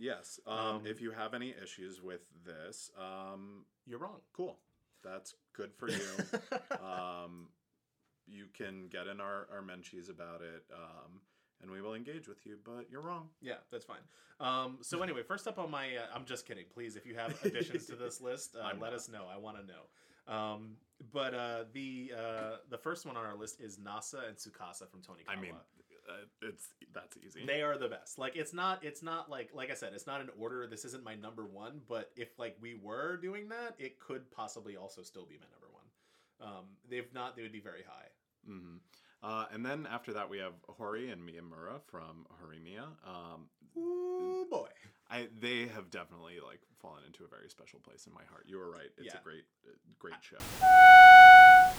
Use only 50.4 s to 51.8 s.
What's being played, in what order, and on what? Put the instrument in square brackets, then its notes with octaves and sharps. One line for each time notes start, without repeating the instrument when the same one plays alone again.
[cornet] F#5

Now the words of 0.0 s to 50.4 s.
yes. Um, Um, if you have any issues with this, um, You're wrong. cool. That's good for you. um, you can get in our, our menchies about it. Um, and we will engage with you, but you're wrong. Yeah, that's fine. Um, so anyway, first up on my, uh, I'm just kidding. Please, if you have additions to this list, uh, let not. us know. I want to know. Um, but uh, the uh, the first one on our list is Nasa and Tsukasa from Tony. I mean, uh, it's that's easy. they are the best. Like it's not it's not like like I said, it's not in order. This isn't my number one, but if like we were doing that, it could possibly also still be my number one. Um, if not, they would be very high. Uh, and then after that, we have Hori and Miyamura from Horimiya. Um, Ooh boy. I they have definitely like fallen into a very special place in my heart. You were right; it's Yeah. a great, uh, great show.